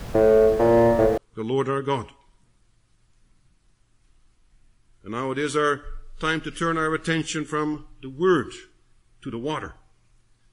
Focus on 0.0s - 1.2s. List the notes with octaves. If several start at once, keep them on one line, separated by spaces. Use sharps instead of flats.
A2
A#2
A2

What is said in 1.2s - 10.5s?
the Lord our God. And now it is our time to turn our attention from the Word to the water.